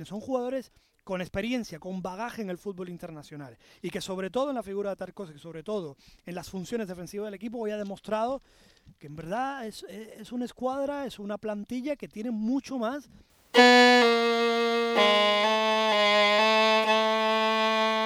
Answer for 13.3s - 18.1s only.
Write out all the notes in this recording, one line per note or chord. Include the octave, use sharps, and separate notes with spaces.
B3
A#3
G#3
A3
G#3
A3
A3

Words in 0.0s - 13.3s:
Son jugadores con experiencia, con bagaje en el fútbol internacional. Y que sobre todo en la figura de Tarkovsky, sobre todo en las funciones defensivas del equipo, hoy ha demostrado que en verdad es, es una escuadra, es una plantilla que tiene mucho más